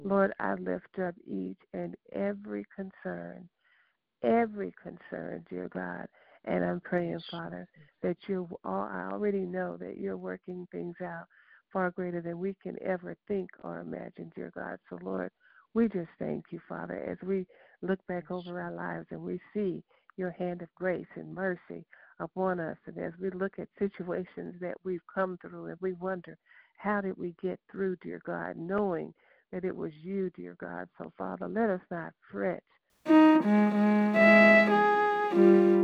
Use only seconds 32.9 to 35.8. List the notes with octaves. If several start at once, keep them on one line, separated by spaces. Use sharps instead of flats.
D#4
G#3
G#3
G#3 E5
G#4
G3 F4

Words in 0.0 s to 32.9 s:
Lord, I lift up each and every concern, every concern, dear God and I'm praying, Father, that you all, I already know that you're working things out far greater than we can ever think or imagine, dear God. So, Lord, we just thank you, Father, as we look back over our lives and we see your hand of grace and mercy upon us. And as we look at situations that we've come through and we wonder, how did we get through, dear God, knowing that it was you, dear God. So, Father, let us not fret.